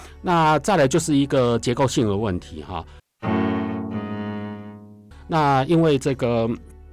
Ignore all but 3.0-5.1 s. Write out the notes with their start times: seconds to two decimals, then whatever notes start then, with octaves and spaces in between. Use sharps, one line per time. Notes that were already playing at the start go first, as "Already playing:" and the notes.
3.21 F#2 A2
3.91 G#2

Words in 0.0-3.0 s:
那再来就是一个结构性的问题哈，